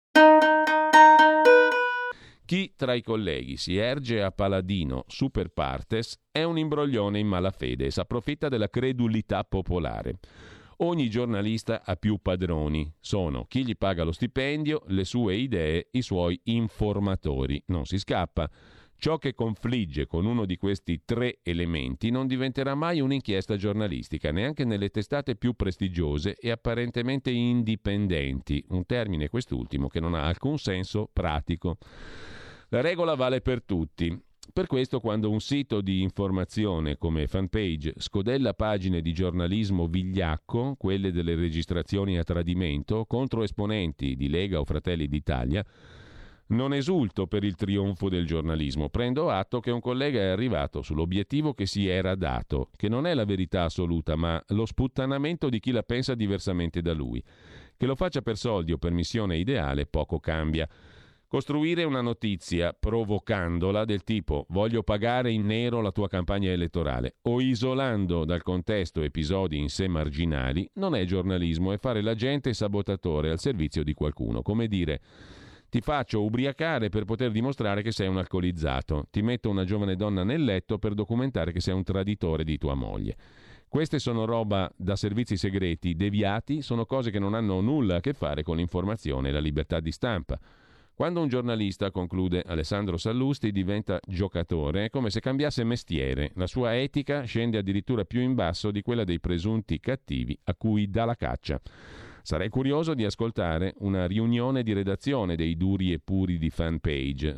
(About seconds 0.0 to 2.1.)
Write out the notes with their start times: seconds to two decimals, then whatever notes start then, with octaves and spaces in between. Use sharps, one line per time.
0.15 D#4
0.42 D#4
0.67 D#4
0.93 D#4 A#5
1.19 D#4
1.45 B4
1.71 B4